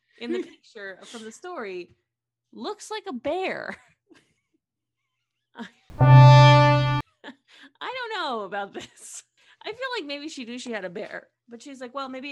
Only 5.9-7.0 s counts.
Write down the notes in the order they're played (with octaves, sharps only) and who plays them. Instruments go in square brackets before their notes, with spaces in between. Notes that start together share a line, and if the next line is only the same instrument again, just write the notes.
[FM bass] C3 [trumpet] D4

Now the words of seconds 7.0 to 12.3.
I don't know about this. I feel like maybe she knew she had a bear, but she's like, well, maybe